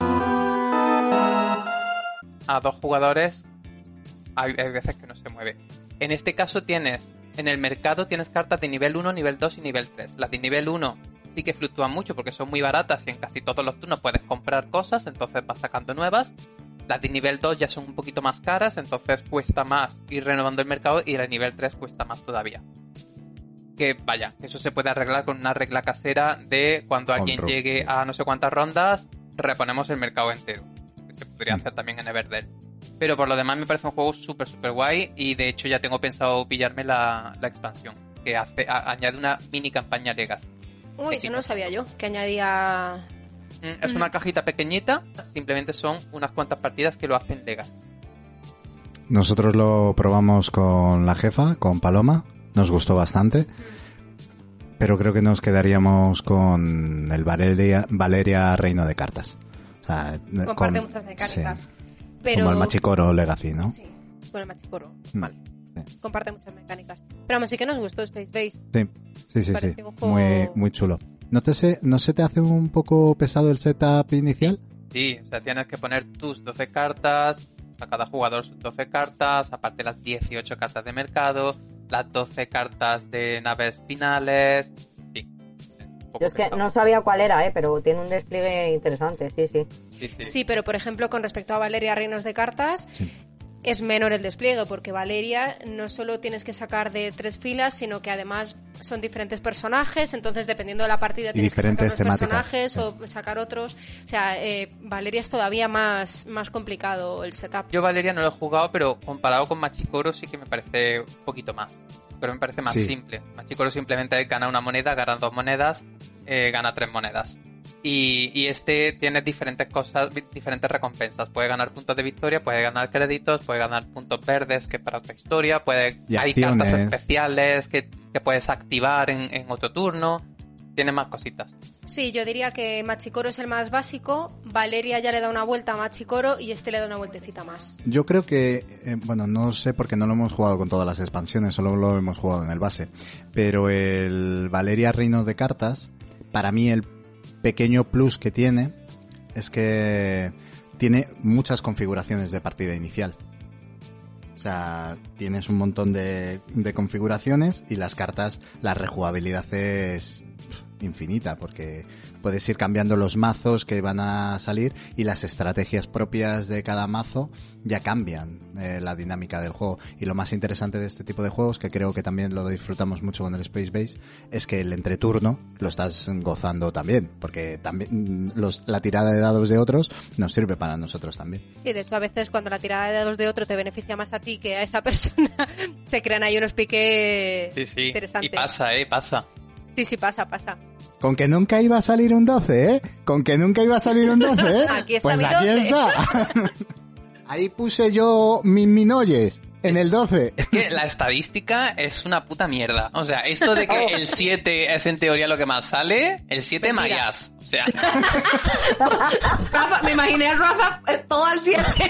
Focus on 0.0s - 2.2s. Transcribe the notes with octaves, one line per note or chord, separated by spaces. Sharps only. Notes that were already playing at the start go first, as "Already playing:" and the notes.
F2 B3
B3 G4
D#4 A4
G#3 E5 A#5
F5